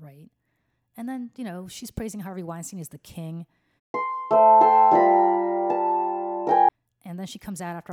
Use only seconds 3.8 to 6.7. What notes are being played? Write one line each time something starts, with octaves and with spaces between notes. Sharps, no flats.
C6
A3 C5
A4 G5 C6
G3 F4 A#4 B5
A5
A#4 G5 G#5